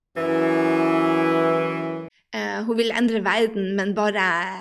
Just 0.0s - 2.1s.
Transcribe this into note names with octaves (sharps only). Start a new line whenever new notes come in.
F#2 E3